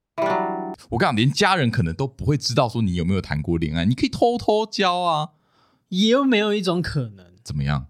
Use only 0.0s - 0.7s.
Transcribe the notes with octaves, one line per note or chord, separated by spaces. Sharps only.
E3 F#3 G3 D4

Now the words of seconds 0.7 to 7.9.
我跟你讲，连家人可能都不会知道说你有没有谈过恋爱。你可以偷偷教啊。也有没有一种可能？怎么样？